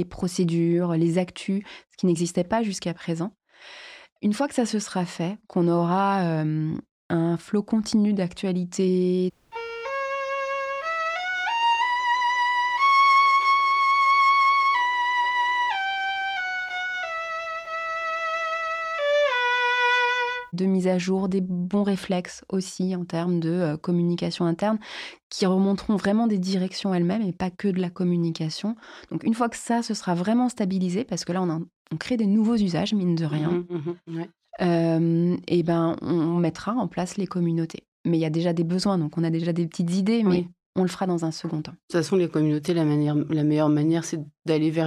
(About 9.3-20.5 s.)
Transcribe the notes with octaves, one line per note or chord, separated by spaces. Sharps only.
A#4
C#5
E5
F#5
A#5
B5
C#6
C#6
B5
G5
F#5
F#5
E5
E5
D5
B4